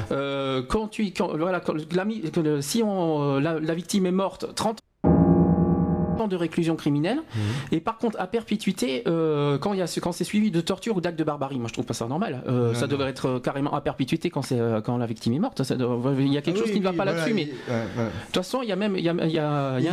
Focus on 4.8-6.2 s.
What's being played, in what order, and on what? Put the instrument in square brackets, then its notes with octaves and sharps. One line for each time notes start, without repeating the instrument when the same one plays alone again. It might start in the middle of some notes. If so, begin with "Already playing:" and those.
[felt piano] D#1 A1 F2